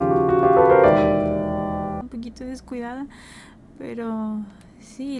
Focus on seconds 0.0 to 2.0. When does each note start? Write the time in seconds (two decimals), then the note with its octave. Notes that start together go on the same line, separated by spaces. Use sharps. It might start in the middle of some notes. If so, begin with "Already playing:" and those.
Already playing: D#2 C#3 F3 F4 G4
0.11 F#4
0.29 F#4
0.43 F4 G4
0.57 A4 B4
0.69 A#4 C5
0.84 E1 D#2 D#3 D5 E5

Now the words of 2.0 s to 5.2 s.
un poquito descuidada. Pero sí,